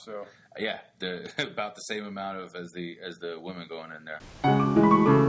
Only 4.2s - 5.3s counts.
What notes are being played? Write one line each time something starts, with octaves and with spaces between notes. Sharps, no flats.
C#3 G#3 F#5
D6
A2 E3 G#3
B5
C#6
C#3 E3 A3 D6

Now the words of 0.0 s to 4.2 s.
So, Yeah, the about the same amount of as the as the women going in there